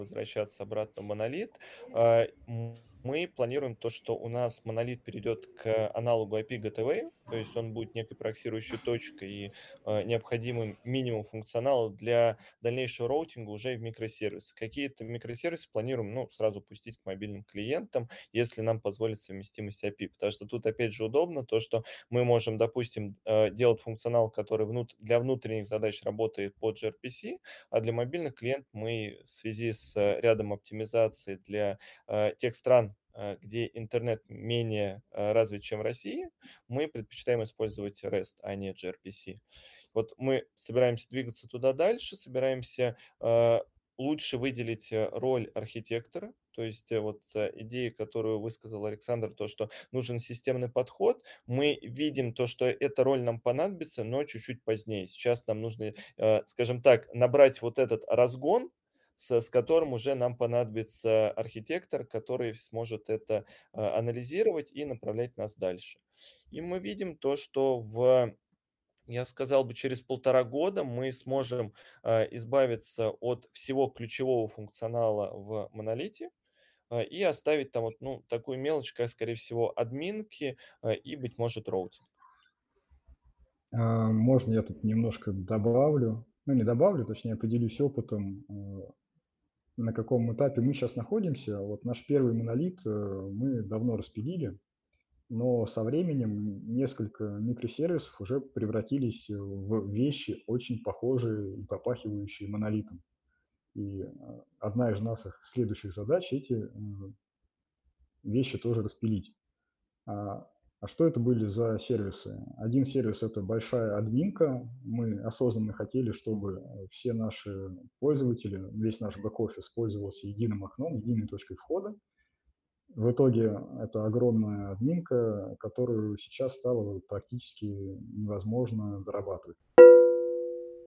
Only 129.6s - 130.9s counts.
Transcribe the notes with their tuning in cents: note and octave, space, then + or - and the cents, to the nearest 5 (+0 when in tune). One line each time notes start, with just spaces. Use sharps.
F4 +0 B4 +10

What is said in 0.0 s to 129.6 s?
возвращаться обратно в монолит. Мы планируем то, что у нас монолит перейдет к аналогу IP GTV, то есть он будет некой проксирующей точкой и э, необходимым минимум функционала для дальнейшего роутинга уже в микросервисы. Какие-то микросервисы планируем ну, сразу пустить к мобильным клиентам, если нам позволит совместимость API, потому что тут опять же удобно то, что мы можем, допустим, э, делать функционал, который внут... для внутренних задач работает под gRPC, а для мобильных клиентов мы в связи с рядом оптимизаций для э, тех стран, где интернет менее э, развит, чем в России, мы предпочитаем использовать REST, а не gRPC. Вот мы собираемся двигаться туда дальше, собираемся э, лучше выделить роль архитектора, то есть вот идея, которую высказал Александр, то, что нужен системный подход, мы видим то, что эта роль нам понадобится, но чуть-чуть позднее. Сейчас нам нужно, скажем так, набрать вот этот разгон, с, с которым уже нам понадобится архитектор, который сможет это а, анализировать и направлять нас дальше. И мы видим то, что в я сказал бы, через полтора года мы сможем э, избавиться от всего ключевого функционала в монолите э, и оставить там вот, ну, такую мелочь, как, скорее всего, админки э, и, быть может, роутинг. Можно я тут немножко добавлю? Ну, не добавлю, точнее, поделюсь опытом на каком этапе мы сейчас находимся. Вот наш первый монолит э, мы давно распилили, но со временем несколько микросервисов уже превратились в вещи, очень похожие и попахивающие монолитом. И э, одна из наших следующих задач– эти э, вещи тоже распилить. А а что это были за сервисы? Один сервис– это большая админка. Мы осознанно хотели, чтобы все наши пользователи, весь наш бэк-офис пользовался единым окном, единой точкой входа. В итоге это огромная админка, которую сейчас стало практически невозможно дорабатывать.